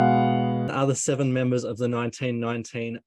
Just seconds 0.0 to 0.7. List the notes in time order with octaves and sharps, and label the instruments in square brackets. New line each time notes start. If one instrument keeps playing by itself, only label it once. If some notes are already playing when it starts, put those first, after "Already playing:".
Already playing: [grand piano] B2 G#3 B3 F5 F#5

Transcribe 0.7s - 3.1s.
the other seven members of the 1919